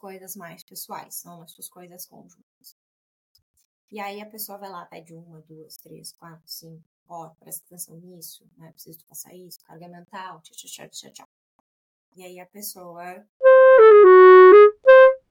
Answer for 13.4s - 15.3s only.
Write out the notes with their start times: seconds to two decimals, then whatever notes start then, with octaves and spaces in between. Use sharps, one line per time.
13.43 C5
13.79 A4
13.91 G#4
14.03 F#4
14.52 G#4
14.87 C5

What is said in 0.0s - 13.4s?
coisas mais pessoais, não nas suas coisas conjuntas. E aí a pessoa vai lá, pede uma, duas, três, quatro, cinco, ó, presta atenção nisso, né? Preciso passar isso, carga mental, tchau, tchau, tchau, tchau. E aí a pessoa